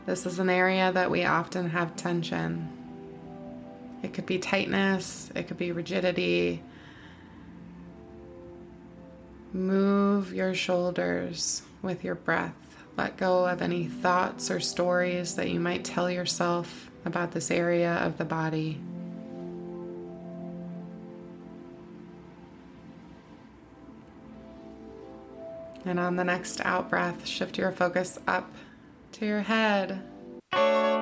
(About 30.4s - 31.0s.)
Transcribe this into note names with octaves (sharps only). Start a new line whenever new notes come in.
A3 D4 F#4 C#5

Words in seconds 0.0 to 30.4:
This is an area that we often have tension. It could be tightness, it could be rigidity. Move your shoulders with your breath. Let go of any thoughts or stories that you might tell yourself about this area of the body. And on the next out breath, shift your focus up to your head,